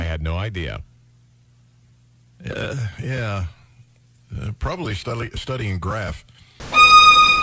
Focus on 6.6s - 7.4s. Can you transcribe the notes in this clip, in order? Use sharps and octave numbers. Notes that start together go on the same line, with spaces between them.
D#6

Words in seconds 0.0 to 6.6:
I had no idea. yeah, uh, probably study, studying graph.